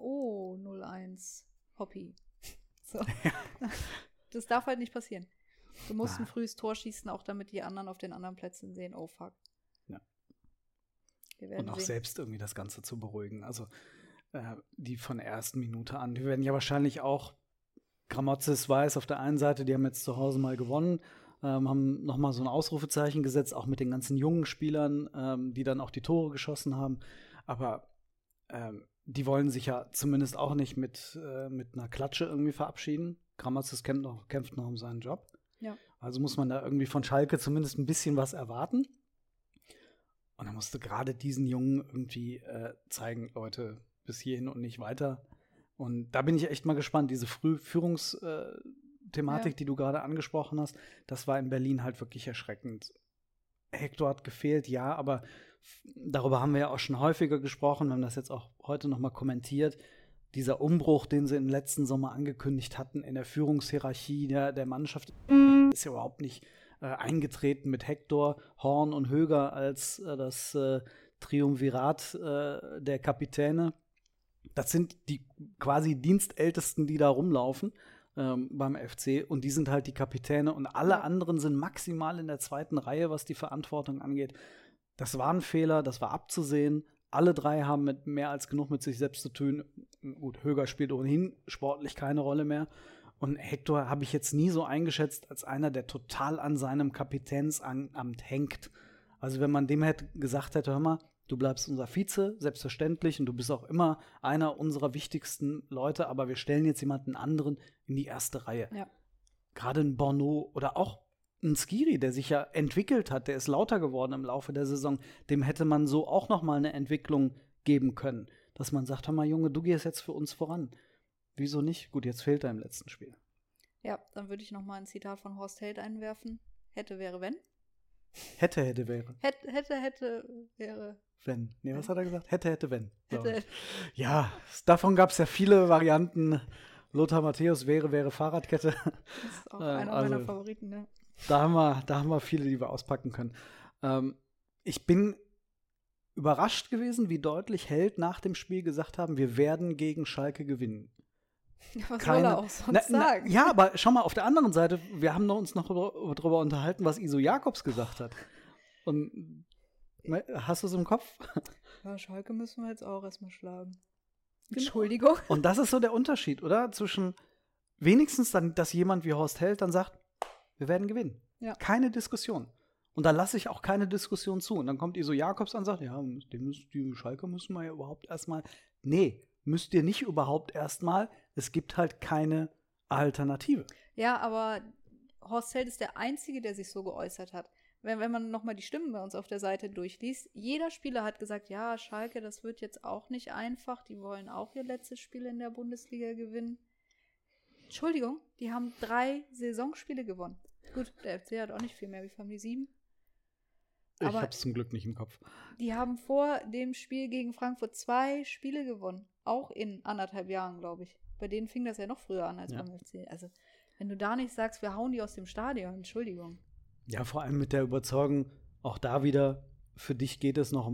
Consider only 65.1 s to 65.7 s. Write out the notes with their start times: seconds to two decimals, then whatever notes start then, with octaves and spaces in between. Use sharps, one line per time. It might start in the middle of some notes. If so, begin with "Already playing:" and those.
65.30 C#4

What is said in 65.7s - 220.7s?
ist ja überhaupt nicht äh, eingetreten mit Hector, Horn und Höger als äh, das äh, Triumvirat äh, der Kapitäne. Das sind die quasi Dienstältesten, die da rumlaufen ähm, beim FC und die sind halt die Kapitäne und alle anderen sind maximal in der zweiten Reihe, was die Verantwortung angeht. Das war ein Fehler, das war abzusehen. Alle drei haben mit mehr als genug mit sich selbst zu tun. Gut, Höger spielt ohnehin sportlich keine Rolle mehr. Und Hector habe ich jetzt nie so eingeschätzt als einer, der total an seinem Kapitänsamt hängt. Also wenn man dem hätte gesagt hätte, hör mal, du bleibst unser Vize, selbstverständlich, und du bist auch immer einer unserer wichtigsten Leute, aber wir stellen jetzt jemanden anderen in die erste Reihe. Ja. Gerade ein Bono oder auch ein Skiri, der sich ja entwickelt hat, der ist lauter geworden im Laufe der Saison, dem hätte man so auch noch mal eine Entwicklung geben können, dass man sagt, hör mal Junge, du gehst jetzt für uns voran. Wieso nicht? Gut, jetzt fehlt er im letzten Spiel. Ja, dann würde ich noch mal ein Zitat von Horst Held einwerfen. Hätte, wäre, wenn. Hätte, hätte, wäre. Hätte, hätte, hätte, wäre. Wenn. Nee, was hat er gesagt? Hätte, hätte, wenn. Hätte, hätte. Ja, davon gab es ja viele Varianten. Lothar Matthäus wäre, wäre Fahrradkette. Das ist auch einer also, meiner Favoriten, ne? Da haben, wir, da haben wir viele, die wir auspacken können. Ähm, ich bin überrascht gewesen, wie deutlich Held nach dem Spiel gesagt haben, wir werden gegen Schalke gewinnen. Was keine, soll er auch sonst na, sagen? Na, ja, aber schau mal, auf der anderen Seite, wir haben uns noch darüber unterhalten, was Iso Jakobs gesagt hat. Und ne, hast du es im Kopf? Ja, Schalke müssen wir jetzt auch erstmal schlagen. Genau. Entschuldigung. Und das ist so der Unterschied, oder? Zwischen wenigstens dann, dass jemand wie Horst Held dann sagt, wir werden gewinnen. Ja. Keine Diskussion. Und da lasse ich auch keine Diskussion zu. Und dann kommt Iso Jakobs und sagt, ja, die Schalke müssen wir ja überhaupt erstmal. Nee, müsst ihr nicht überhaupt erstmal. Es gibt halt keine Alternative. Ja, aber Horst Held ist der Einzige, der sich so geäußert hat. wenn, wenn man nochmal die Stimmen bei uns auf der Seite durchliest, jeder Spieler hat gesagt, ja, Schalke, das wird jetzt auch nicht einfach. Die wollen auch ihr letztes Spiel in der Bundesliga gewinnen. Entschuldigung, die haben drei Saisonspiele gewonnen. Gut, der FC hat auch nicht viel mehr. Wie haben die sieben? Ich Aber- hab's zum Glück nicht im Kopf. Die haben vor dem Spiel gegen Frankfurt zwei Spiele gewonnen. Auch in anderthalb Jahren, glaube ich. Bei denen fing das ja noch früher an als Ja. beim FC. Also, wenn du da nicht sagst, wir hauen die aus dem Stadion, Entschuldigung. Ja, vor allem mit der Überzeugung, auch da wieder, für dich geht es noch um